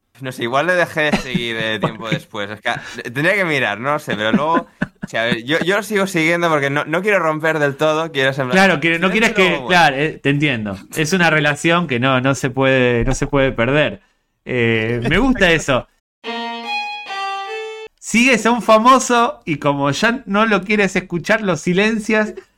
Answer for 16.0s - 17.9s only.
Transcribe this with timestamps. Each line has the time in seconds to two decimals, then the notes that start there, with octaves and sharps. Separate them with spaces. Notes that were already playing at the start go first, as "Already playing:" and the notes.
16.23 A#3
16.64 G#5
17.06 G4
17.47 A4